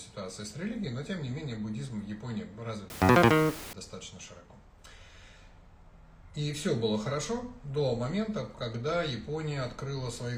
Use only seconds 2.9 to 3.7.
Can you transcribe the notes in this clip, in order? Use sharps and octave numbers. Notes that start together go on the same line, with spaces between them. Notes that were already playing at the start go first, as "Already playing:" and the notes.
F#2
B2
F3
A#2
D#3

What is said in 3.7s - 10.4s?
достаточно широко. И все было хорошо до момента, когда Япония открыла свои